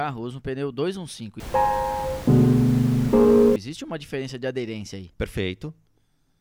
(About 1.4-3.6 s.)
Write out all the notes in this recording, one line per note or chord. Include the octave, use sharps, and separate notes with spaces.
C5 G#5 A#5
B2 D3 G#3 A3 B3
G#3 A#3 D4 G#4 A#4 C5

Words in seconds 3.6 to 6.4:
Existe uma diferença de aderência aí. Perfeito.